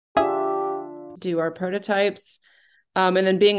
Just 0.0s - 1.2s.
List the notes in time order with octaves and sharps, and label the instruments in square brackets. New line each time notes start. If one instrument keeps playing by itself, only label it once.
[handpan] D4 F4 [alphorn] G4 [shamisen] G#4 [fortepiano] E5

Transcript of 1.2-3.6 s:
do our prototypes. Um, and then being